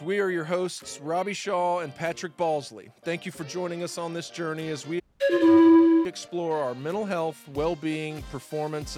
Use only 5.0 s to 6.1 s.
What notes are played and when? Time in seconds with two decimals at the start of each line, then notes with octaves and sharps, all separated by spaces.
5.21 C#5
5.31 F4
5.40 E4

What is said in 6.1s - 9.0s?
explore our mental health, well being, performance,